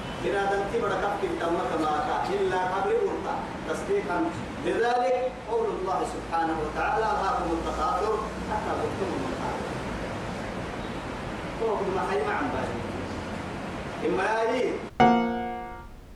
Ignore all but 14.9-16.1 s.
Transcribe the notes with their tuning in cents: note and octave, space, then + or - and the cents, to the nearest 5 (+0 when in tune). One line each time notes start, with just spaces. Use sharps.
F3 +0 A#3 +0 F#5 -20